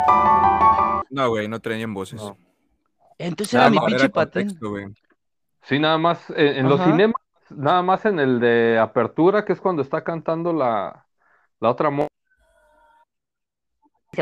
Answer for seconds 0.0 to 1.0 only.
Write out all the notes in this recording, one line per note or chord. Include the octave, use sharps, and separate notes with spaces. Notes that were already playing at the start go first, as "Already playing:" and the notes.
Already playing: F#5 A5
B5 D6
A5 C#6
G5 B5
A5 C#6
B5 D6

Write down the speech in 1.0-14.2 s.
No, güey, no tenían voces. No. Entonces nada era mi pinche patén. Sí, nada más en, en los cinemas, nada más en el de apertura, que es cuando está cantando la, la otra mo Se